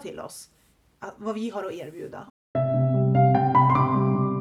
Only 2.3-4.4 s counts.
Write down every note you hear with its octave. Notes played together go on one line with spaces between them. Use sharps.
C3 E5
C3
G3
C3 F5
C3 G5
C3 B5
C6
C3 D6
G3
C3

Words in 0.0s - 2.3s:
till oss att, vad vi har att erbjuda